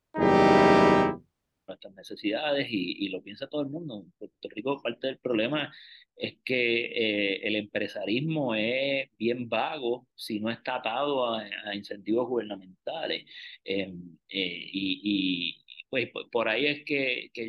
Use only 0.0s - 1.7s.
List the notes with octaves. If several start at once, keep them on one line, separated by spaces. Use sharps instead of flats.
F#1 E2 G3 D#4 E4 G4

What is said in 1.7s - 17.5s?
nuestras necesidades, y, y lo piensa todo el mundo. En Puerto Rico parte del problema es que el empresarismo es bien vago si no está atado a, incentivos gubernamentales. Em, y, y, pues por ahí es que, que